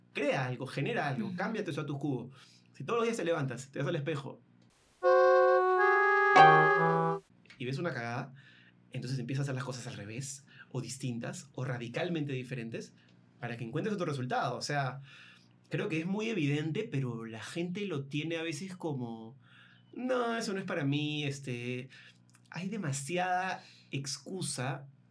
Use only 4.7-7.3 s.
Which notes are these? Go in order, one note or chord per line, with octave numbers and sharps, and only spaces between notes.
F#4 C5
G4 G#4
D#3 F#4 C#5 G5
E3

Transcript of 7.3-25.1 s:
y ves una cagada, entonces empiezas a hacer las cosas al revés, o distintas, o radicalmente diferentes, para que encuentres otro resultado. O sea, creo que es muy evidente, pero la gente lo tiene a veces como, no, eso no es para mí, este, hay demasiada excusa.